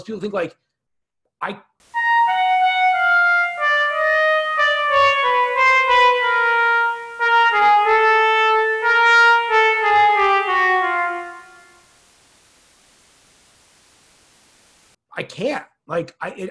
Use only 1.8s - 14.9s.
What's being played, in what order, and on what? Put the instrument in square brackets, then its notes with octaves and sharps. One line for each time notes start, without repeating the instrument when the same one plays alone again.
[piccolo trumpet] A#5
F#5
F#5
F5
D5
D#5
D5
C#5
B4
C5
B4
A#4
A#4
G#4
A4
A#4
A4
G#4
G4
F#4
F4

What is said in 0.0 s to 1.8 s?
people think like, I,